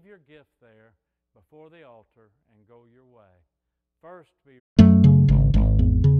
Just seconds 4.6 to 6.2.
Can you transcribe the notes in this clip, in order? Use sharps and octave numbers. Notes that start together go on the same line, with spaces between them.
F#2 F#3 A3
C#3
G#1
G#1
E2
C#3